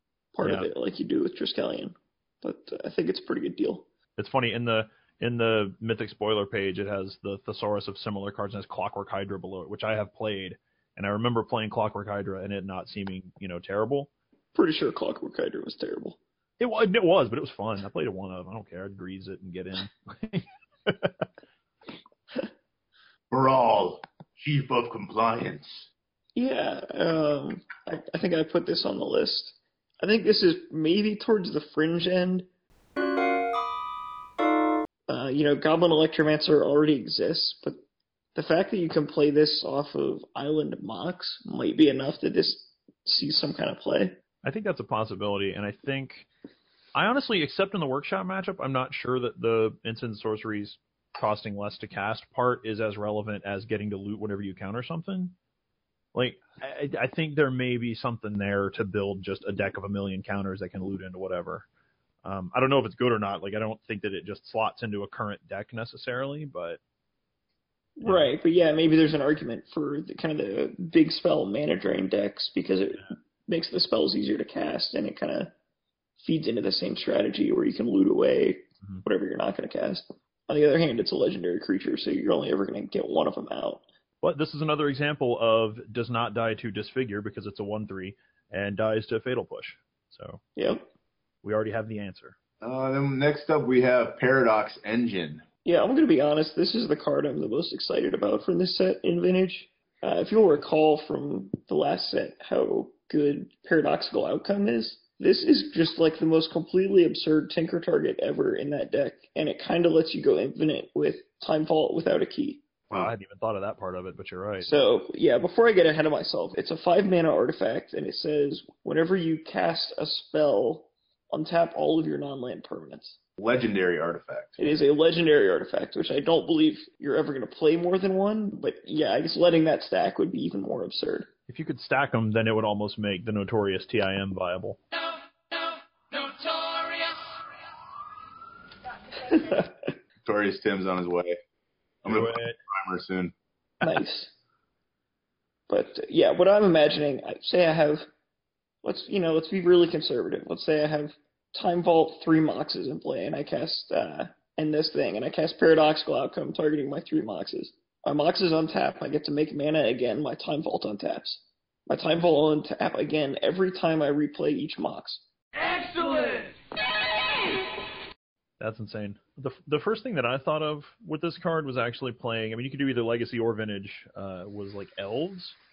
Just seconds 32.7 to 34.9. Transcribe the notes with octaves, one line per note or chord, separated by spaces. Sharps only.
C#4 F4 F#4 D5 F#6
A#4 F5 F#5
B5 D6 D#6
D#4 F4 A4 D5 F5 C#6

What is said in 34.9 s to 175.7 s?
Uh, you know, Goblin Electromancer already exists, but the fact that you can play this off of Island Mox might be enough to just see some kind of play. I think that's a possibility, and I think I honestly, except in the workshop matchup, I'm not sure that the instant sorceries costing less to cast part is as relevant as getting to loot whatever you counter something. Like, I, I think there may be something there to build just a deck of a million counters that can loot into whatever. Um, I don't know if it's good or not. Like, I don't think that it just slots into a current deck necessarily, but Right, but yeah, maybe there's an argument for the kind of the big spell mana drain decks because it makes the spells easier to cast and it kind of feeds into the same strategy where you can loot away Mhm. whatever you're not going to cast. On the other hand, it's a legendary creature, so you're only ever going to get one of them out. But this is another example of does not die to disfigure because it's a one three and dies to fatal push. So Yep. We already have the answer. Uh, then next up we have Paradox Engine. Yeah, I'm going to be honest. This is the card I'm the most excited about from this set in Vintage. Uh, if you'll recall from the last set how good Paradoxical Outcome is, this is just like the most completely absurd Tinker target ever in that deck, and it kind of lets you go infinite with Time Vault without a key. Wow, I hadn't even thought of that part of it, but you're right. So, yeah, before I get ahead of myself, it's a five mana artifact, and it says whenever you cast a spell, untap all of your non-land permanents. Legendary artifact. It is a legendary artifact, which I don't believe you're ever going to play more than one, but yeah, I guess letting that stack would be even more absurd. If you could stack them, then it would almost make the notorious TIM viable. No, no, notorious. Victorious Tim's on his way. I'm gonna Do put it. a primer soon. nice. But uh, yeah, what I'm imagining, I- say I have, let's you know, let's be really conservative. Let's say I have Time Vault three Moxes in play, and I cast uh, and this thing, and I cast Paradoxical Outcome, targeting my three Moxes. My Moxes untap, I get to make mana again. My Time Vault untaps. My Time Vault will untap again every time I replay each Mox. Excellent! That's insane. The the first thing that I thought of with this card was actually playing. I mean, you could do either Legacy or Vintage. Uh, was like Elves,